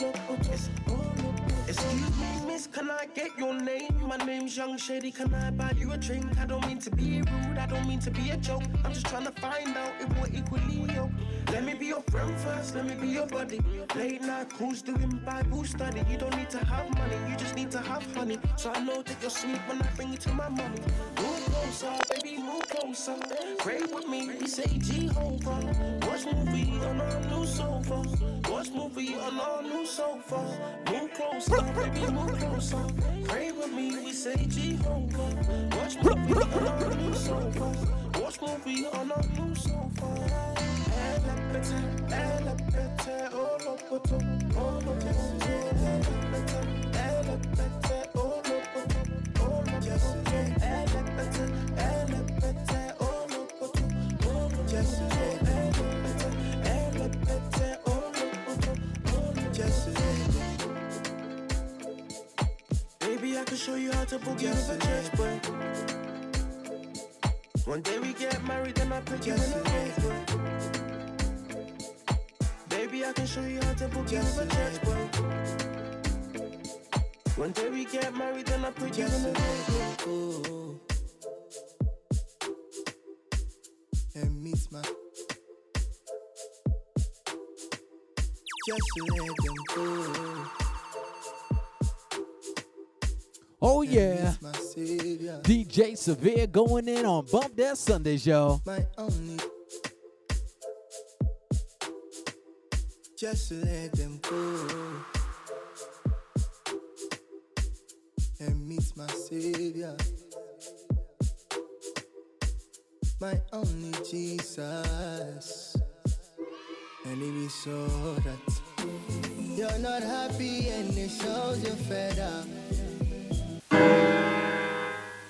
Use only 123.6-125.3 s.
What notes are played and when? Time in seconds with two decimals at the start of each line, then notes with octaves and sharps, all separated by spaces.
123.71 G#2 E3 G3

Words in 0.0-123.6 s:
My name's Young Shady, can I buy you a drink? I don't mean to be rude, I don't mean to be a joke. I'm just trying to find out if we're equally yoked. Let me be your friend first, let me be your buddy. Late night cruise doing Bible study. You don't need to have money, you just need to have honey. So I know that you're sweet when I bring you to my mommy. Move closer, baby, move closer. Pray with me, we say Jehovah. Watch movie on our new sofa. Watch movie on our new sofa. Move closer, baby, move closer. Pray with me, we say Jehovah. Watch movie on our new sofa. Watch movie on our new sofa. Elepete, elepete, oh lopoto, oh lopoto, elepete, elepete, oh can show you how to boogie with a church boy. One day we get married, then I put you in a Rolls Royce. Baby, I can show you how to book you with a church boy. One day we get married, then I put you in a go and meet my just let them go. Oh yeah. DJ Severe going in on Bump That Sundays, y'all. my only. Just let them go and meet my savior, my only Jesus. And if you saw that you're not happy and it shows you're fed up,